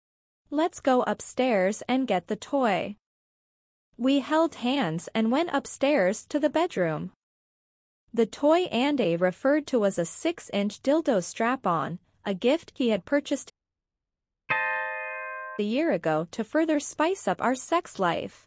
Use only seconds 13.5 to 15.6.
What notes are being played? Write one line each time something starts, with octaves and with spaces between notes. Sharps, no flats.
C5 D#5 A5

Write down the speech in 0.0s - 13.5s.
Let's go upstairs and get the toy. We held hands and went upstairs to the bedroom. The toy Andy referred to was a 6-inch dildo strap-on, a gift he had purchased